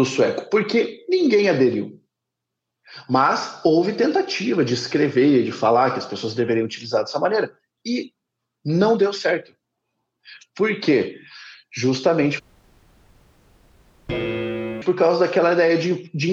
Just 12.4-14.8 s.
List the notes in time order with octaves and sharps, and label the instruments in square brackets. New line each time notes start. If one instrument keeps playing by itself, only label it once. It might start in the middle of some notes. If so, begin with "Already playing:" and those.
[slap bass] A2 [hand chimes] F4 B4 D#5